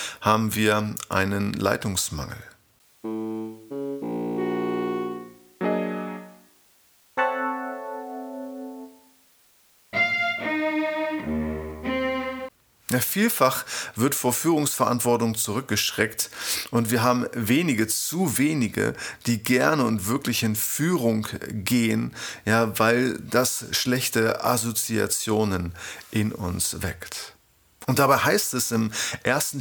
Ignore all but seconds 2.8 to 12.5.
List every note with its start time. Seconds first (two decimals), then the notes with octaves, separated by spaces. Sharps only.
3.04 A2
3.71 C#3
4.02 A#1
4.37 F#4
5.61 F#3 A#3 D4 G#4 D#5
7.17 C4 A4 C#5 E5 F#5 A5
9.94 F5
10.42 D#4
11.22 D#2
11.84 C4